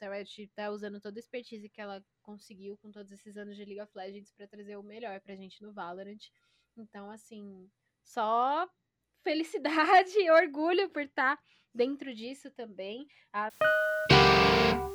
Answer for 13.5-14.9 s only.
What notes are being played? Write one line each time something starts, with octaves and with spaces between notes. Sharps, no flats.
D#5 F#6
C#2 G#3 A#3 G4 F#5 B5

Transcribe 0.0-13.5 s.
A Riot tá usando toda a expertise que ela conseguiu com todos esses anos de League of Legends para trazer o melhor pra gente no Valorant. Então, assim, só felicidade e orgulho por estar tá dentro disso também. A